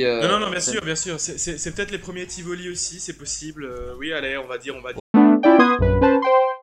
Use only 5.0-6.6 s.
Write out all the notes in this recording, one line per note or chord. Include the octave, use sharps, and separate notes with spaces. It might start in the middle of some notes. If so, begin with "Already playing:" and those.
A3 B3 D4
C#4 E4 F4 D5 G5
B3 B4 C6 D#6 G#6
A#1 F#2 B4
C#4 B4 C5 A5
C5 G5 C6